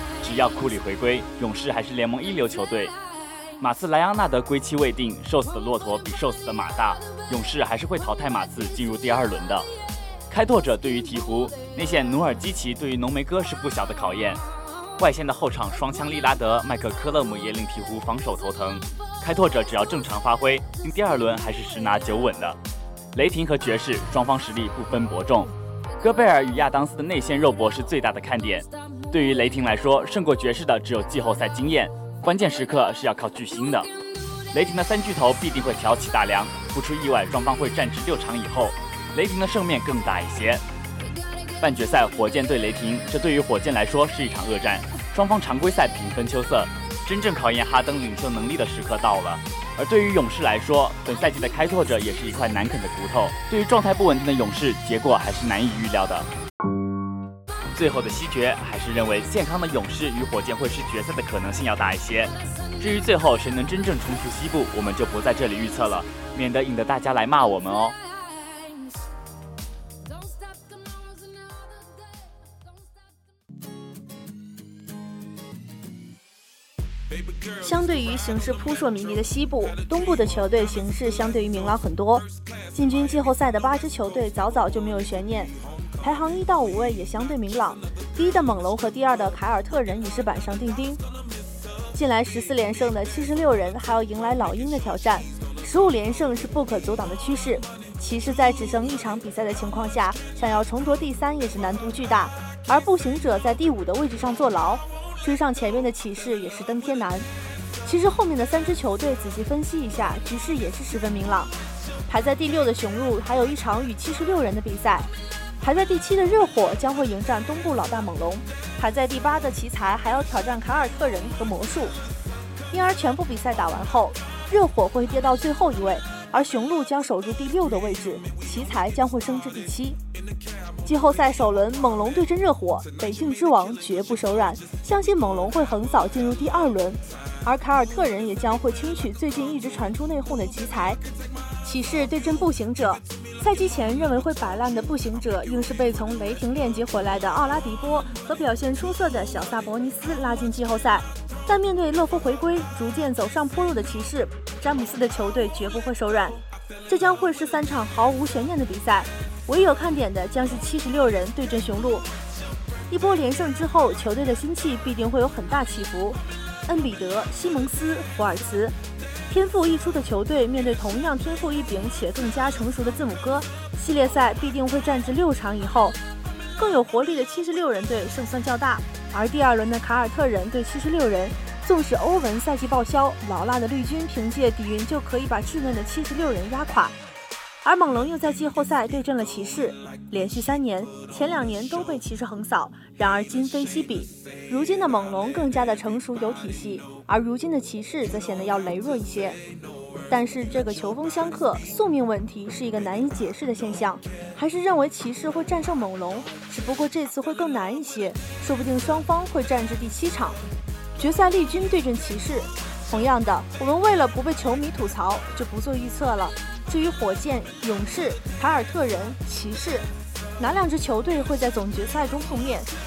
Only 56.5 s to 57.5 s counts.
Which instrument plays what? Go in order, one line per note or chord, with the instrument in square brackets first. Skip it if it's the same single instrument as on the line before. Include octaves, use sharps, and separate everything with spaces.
[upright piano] G2 C#6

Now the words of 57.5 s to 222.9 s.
最后的西决，还是认为健康的勇士与火箭会是决赛的可能性要大一些。至于最后谁能真正冲出西部，我们就不在这里预测了，免得引得大家来骂我们哦。相对于形势扑朔迷离的西部，东部的球队形势相对于明朗很多。进军季后赛的八支球队早早就没有悬念，排行一到五位也相对明朗。第一的猛龙和第二的凯尔特人已是板上钉钉。近来十四连胜的七十六人还要迎来老鹰的挑战，十五连胜是不可阻挡的趋势。骑士在只剩一场比赛的情况下，想要重夺第三也是难度巨大。而步行者在第五的位置上坐牢。追上前面的骑士也是登天难。其实后面的三支球队仔细分析一下，局势也是十分明朗。排在第六的雄鹿还有一场与七十六人的比赛，排在第七的热火将会迎战东部老大猛龙，排在第八的奇才还要挑战凯尔特人和魔术。因而全部比赛打完后，热火会跌到最后一位，而雄鹿将守住第六的位置，奇才将会升至第七。季后赛首轮，猛龙对阵热火，北境之王绝不手软，相信猛龙会横扫进入第二轮，而凯尔特人也将会轻取最近一直传出内讧的奇才。骑士对阵步行者，赛季前认为会摆烂的步行者，硬是被从雷霆链接回来的奥拉迪波和表现出色的小萨博尼斯拉进季后赛。但面对乐福回归、逐渐走上坡路的骑士，詹姆斯的球队绝不会手软。这将会是三场毫无悬念的比赛。唯有看点的将是七十六人对阵雄鹿。一波连胜之后，球队的心气必定会有很大起伏。恩比德、西蒙斯、福尔茨，天赋异出的球队面对同样天赋异禀且更加成熟的字母哥，系列赛必定会战至六场以后。更有活力的七十六人队胜算较大，而第二轮的凯尔特人对七十六人，纵使欧文赛季报销，老辣的绿军凭借底蕴就可以把稚嫩的七十六人压垮。而猛龙又在季后赛对阵了骑士，连续三年，前两年都被骑士横扫。然而今非昔比，如今的猛龙更加的成熟有体系，而如今的骑士则显得要羸弱一些。但是这个球风相克、宿命问题是一个难以解释的现象，还是认为骑士会战胜猛龙，只不过这次会更难一些，说不定双方会战至第七场决赛，绿军对阵骑士。同样的，我们为了不被球迷吐槽，就不做预测了。至于火箭、勇士、凯尔特人、骑士，哪两支球队会在总决赛中碰面？